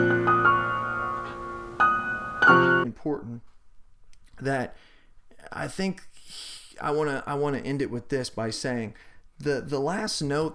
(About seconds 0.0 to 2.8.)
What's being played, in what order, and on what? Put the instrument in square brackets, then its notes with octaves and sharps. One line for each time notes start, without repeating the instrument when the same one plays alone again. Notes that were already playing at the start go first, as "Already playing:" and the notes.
Already playing: [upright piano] A#2 F3 C4 [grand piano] F#6
[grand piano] F#6
D#6 F#6
C#6 F6
D#6 F#6
F#6
[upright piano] C3 F3 C4 [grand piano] C#6 F6